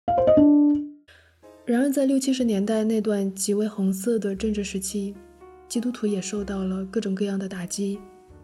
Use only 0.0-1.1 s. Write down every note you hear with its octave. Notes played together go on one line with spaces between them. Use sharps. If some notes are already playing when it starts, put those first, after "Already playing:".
F5
C5
D#5
D4